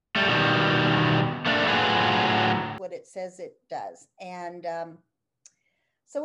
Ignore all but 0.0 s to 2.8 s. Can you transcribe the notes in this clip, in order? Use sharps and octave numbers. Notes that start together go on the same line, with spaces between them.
G3 A3
B2 D#3 G3
A3 A#3 D4
A2 D3 F#3 F4 G#4 B4